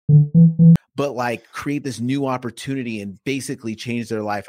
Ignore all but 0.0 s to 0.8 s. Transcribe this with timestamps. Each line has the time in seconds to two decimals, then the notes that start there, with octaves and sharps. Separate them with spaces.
0.09 D3
0.34 E3
0.59 E3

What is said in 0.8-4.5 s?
but like create this new opportunity and basically change their life.